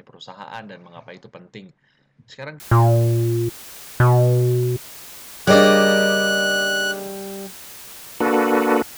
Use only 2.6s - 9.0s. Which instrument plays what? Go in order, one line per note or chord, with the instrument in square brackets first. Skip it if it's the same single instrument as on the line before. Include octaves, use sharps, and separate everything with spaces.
[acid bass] A#2
B2
[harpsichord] C#3 A#3 D4 [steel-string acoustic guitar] G3 D#5 [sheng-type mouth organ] F#6
[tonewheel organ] A#3 D4 F#4 A4 B4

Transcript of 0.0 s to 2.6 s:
di perusahaan, dan mengapa itu penting. Sekarang